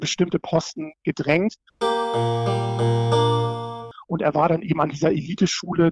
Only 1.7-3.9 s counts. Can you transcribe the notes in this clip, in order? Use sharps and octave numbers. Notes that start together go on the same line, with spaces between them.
A#3 G4
A#2
G3
A#2
A#3 D4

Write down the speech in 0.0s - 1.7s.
bestimmte Posten gedrängt